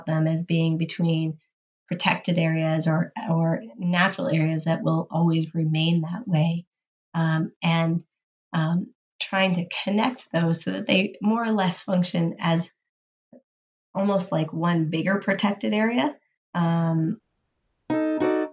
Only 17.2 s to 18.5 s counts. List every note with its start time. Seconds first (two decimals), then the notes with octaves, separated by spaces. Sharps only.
17.90 D#4 A4
18.20 D#4 F#4 A4 D5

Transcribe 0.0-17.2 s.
them as being between protected areas or or natural areas that will always remain that way, um, and um, trying to connect those so that they more or less function as almost like one bigger protected area, um,